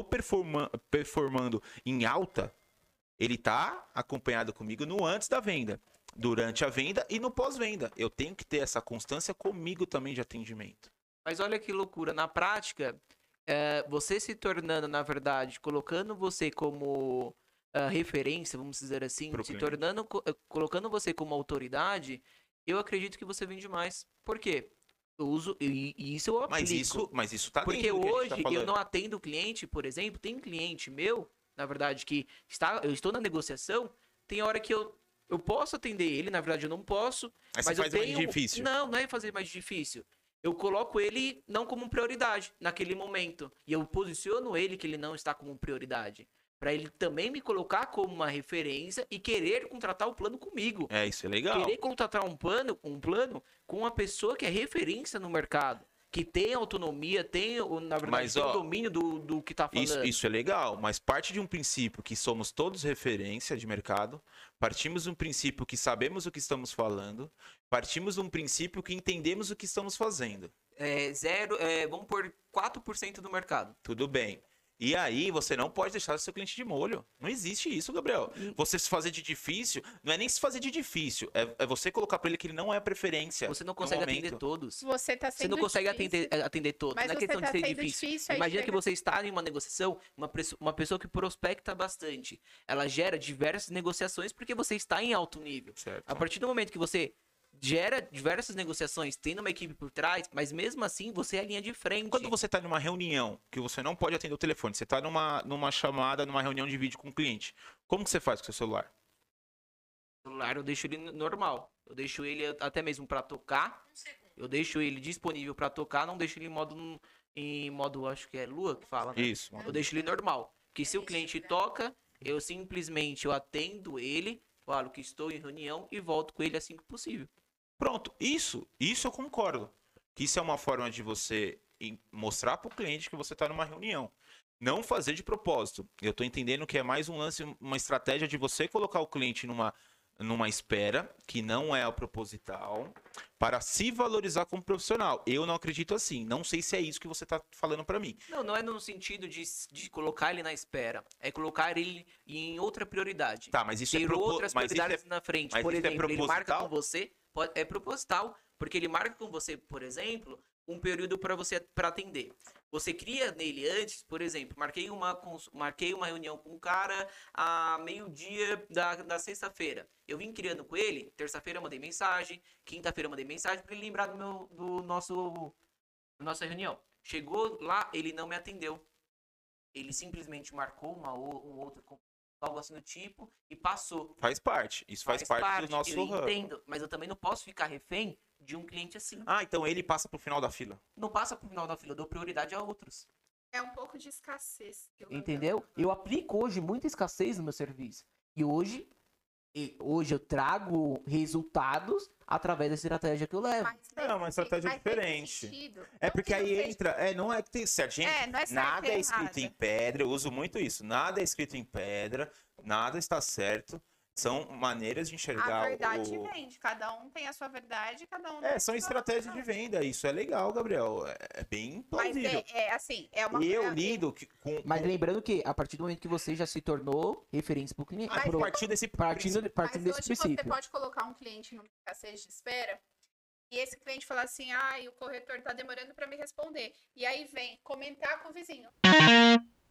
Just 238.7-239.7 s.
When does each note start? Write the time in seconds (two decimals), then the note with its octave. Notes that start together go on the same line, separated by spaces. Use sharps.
238.85 F#3
238.92 D#4
239.00 D#3
239.07 A#3